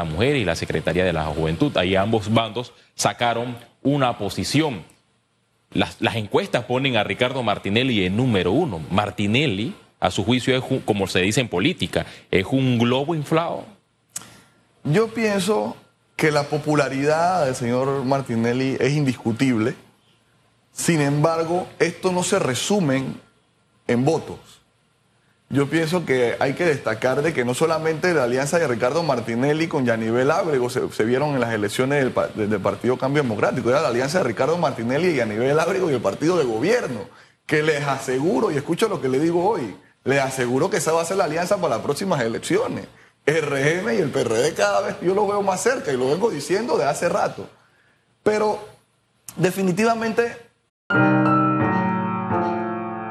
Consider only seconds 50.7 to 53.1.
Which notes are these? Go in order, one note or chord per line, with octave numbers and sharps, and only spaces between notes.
C3 D#3 G3 F6
E6
A2 F#3
A2 F3